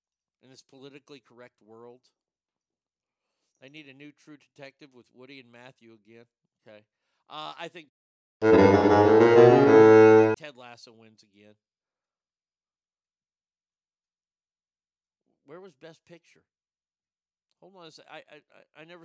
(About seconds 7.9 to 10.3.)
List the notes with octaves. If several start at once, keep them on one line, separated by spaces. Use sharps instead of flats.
A2
F#2
G2
G#2
G2
G#2
A2
A#2
B2
C#3
A2